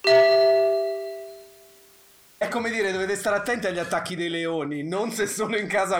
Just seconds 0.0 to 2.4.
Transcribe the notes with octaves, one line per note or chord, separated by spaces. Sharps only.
G4 E5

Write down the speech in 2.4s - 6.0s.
È come dire, dovete stare attenti agli attacchi dei leoni, non se sono in casa